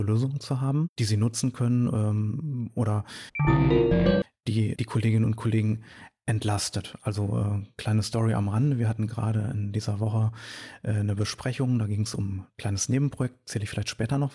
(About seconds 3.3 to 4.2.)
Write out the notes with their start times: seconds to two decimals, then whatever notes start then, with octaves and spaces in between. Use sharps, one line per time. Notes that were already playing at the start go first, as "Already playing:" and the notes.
3.35 D3 D7
3.47 B1 C3 E4 D#6
3.70 F4 A#4
3.91 F#1 F3 D5
4.06 G3 B4 C#5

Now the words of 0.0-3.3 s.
Lösung zu haben, die sie nutzen können ähm, oder